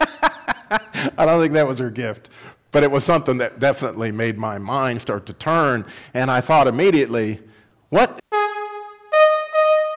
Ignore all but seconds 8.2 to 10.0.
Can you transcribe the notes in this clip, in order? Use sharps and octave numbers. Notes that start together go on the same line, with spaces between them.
G#4
D#5
D#5